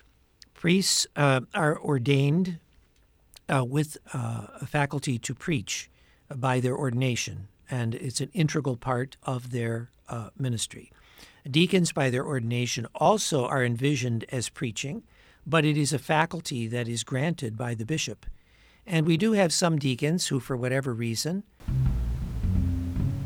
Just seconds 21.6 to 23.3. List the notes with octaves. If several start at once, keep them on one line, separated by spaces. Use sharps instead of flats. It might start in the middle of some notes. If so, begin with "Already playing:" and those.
C2
A#1
A1 F2
F#2
F2 G3
G#2 C#3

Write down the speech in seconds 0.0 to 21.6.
priests uh, are ordained uh, with uh, a faculty to preach by their ordination, and it's an integral part of their uh, ministry. Deacons, by their ordination, also are envisioned as preaching, but it is a faculty that is granted by the bishop. And we do have some deacons who, for whatever reason,